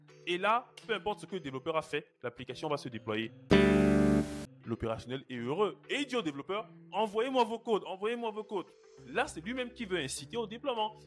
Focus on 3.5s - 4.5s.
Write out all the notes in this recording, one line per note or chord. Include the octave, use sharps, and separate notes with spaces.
D2 G3